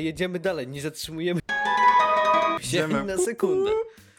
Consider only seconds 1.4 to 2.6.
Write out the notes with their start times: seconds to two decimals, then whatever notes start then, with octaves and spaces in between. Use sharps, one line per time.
1.49 C#5 G#5
1.65 B4 A5
1.77 B5
1.83 B4
1.88 C#6
1.99 D#5 D#6
2.17 D#5 C#6
2.25 D#6
2.34 E4 C#6
2.42 D#6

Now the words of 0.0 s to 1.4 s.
jedziemy dalej, nie zatrzymujemy